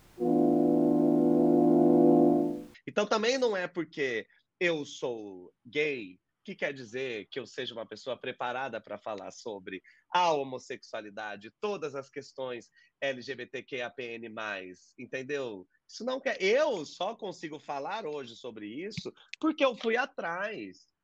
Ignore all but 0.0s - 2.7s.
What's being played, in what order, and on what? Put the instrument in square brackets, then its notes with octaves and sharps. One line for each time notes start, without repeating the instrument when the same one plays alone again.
[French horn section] E3 A3 B3 D4 F4